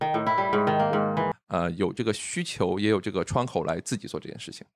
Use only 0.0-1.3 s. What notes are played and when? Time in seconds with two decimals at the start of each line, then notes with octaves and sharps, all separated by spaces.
0.01 D#3
0.14 A2
0.27 E4
0.38 G3
0.53 G#2
0.67 D#3
0.79 A#3
0.93 G#2
1.17 E3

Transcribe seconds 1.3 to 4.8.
呃，有这个需求，也有这个窗口来自己做这件事情。